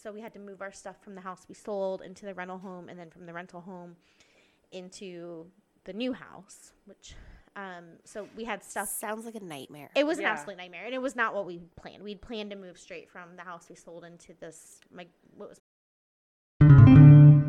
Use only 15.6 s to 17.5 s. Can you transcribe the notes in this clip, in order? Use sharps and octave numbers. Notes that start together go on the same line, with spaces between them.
D3
C#3
A2
C4
D3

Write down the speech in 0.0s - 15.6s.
So we had to move our stuff from the house we sold into the rental home and then from the rental home into the new house, which, um, so we had stuff. Sounds like a nightmare. It was an absolute nightmare, and it was not what we planned. We'd planned to move straight from the house we sold into this my what was